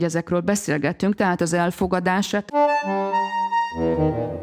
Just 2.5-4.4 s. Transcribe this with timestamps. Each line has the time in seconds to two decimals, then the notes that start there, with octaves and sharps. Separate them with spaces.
2.53 D4
2.67 A5
2.85 G3
3.12 A#5
3.52 A#5
3.73 E2
3.97 D#3
4.11 A#2
4.26 F2